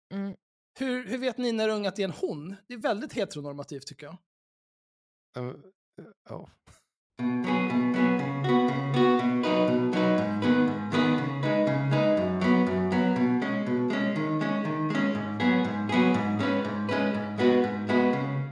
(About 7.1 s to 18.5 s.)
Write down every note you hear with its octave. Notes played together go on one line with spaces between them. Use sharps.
B2
F#3 B3 G#4
B2
F#3 B3 G#4
C#3
B3 F#4
C#3
B3 F#4
B2
F#3 D#4 B4
B2
F#3 D#4 B4
G#2
D#3 B3 G#4 B4
G#2
D#3 B3 G#4 B4
C#3
G#3 D#4 B4
C#3
G#3 D#4 B4
F#2
F#3 B3
F#2
F#3 B3
B2
G#3 C#4
B2
G#3 C#4
D#3
G#3 C#4
D#3
G#3 C#4
G#2
F#3 B3 G#4
G#2
F#3 B3 G#4
G#2
G#3 C#4 B4
G#2
G#3 C#4 B4
G#2
G#3 B3 F#4 B4
G#2
G#3 B3 F#4 B4
C#3